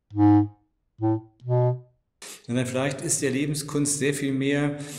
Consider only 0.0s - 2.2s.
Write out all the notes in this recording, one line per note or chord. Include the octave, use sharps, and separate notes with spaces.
G#2
A2
B2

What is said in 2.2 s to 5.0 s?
sondern vielleicht ist der Lebenskunst sehr viel mehr